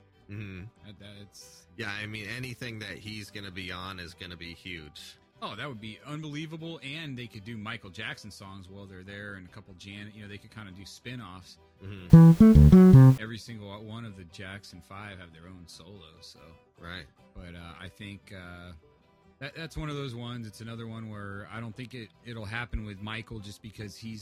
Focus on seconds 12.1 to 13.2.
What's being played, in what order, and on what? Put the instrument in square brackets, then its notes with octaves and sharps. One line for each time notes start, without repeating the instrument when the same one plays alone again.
[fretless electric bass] E3
A3
D2
F#3
C3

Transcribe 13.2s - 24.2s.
Every single one of the Jackson Five have their own solos. So, Right. but uh, I think uh, that, that's one of those ones. It's another one where I don't think it, it'll happen with Michael just because he's